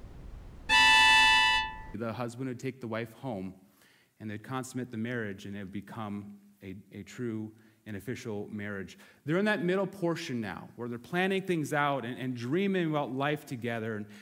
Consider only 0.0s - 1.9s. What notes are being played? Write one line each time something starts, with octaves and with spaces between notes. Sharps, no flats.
A5 B5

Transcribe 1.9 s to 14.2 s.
the husband would take the wife home and they'd consummate the marriage and it would become a, a true and official marriage. They're in that middle portion now where they're planning things out and, and dreaming about life together and,